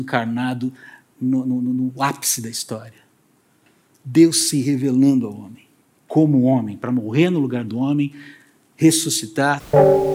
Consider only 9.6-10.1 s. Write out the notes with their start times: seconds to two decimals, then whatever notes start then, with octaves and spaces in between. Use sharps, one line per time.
9.73 D3
9.76 C#4
9.79 G3